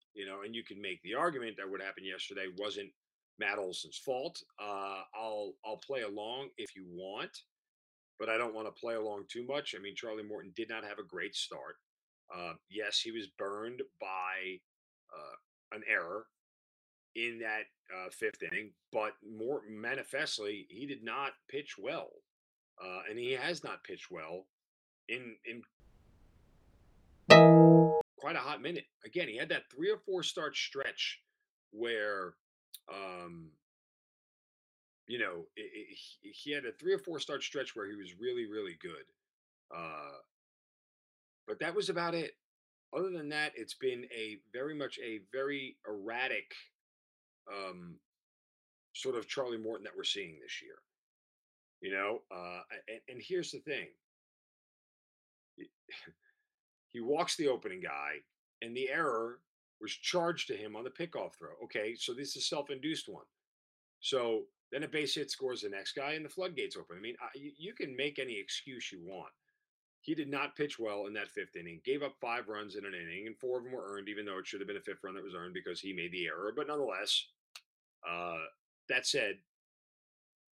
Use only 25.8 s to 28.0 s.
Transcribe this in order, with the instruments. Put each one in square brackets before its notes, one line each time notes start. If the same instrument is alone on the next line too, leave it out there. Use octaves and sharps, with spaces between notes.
[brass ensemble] E3 [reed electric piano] A#4 G#5 [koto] D#5 E5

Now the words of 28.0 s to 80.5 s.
quite a hot minute. Again, he had that three or four start stretch where, um, you know, it, it, he had a three or four start stretch where he was really really good, uh, but that was about it. Other than that, it's been a very much a very erratic um, sort of Charlie Morton that we're seeing this year. You know, uh, and, and here's the thing. He walks the opening guy, and the error was charged to him on the pickoff throw. Okay, so this is self-induced one. So then a base hit scores the next guy, and the floodgates open. I mean, I, you, can make any excuse you want. He did not pitch well in that fifth inning. Gave up five runs in an inning, and four of them were earned, even though it should have been a fifth run that was earned because he made the error. But nonetheless, uh, that said,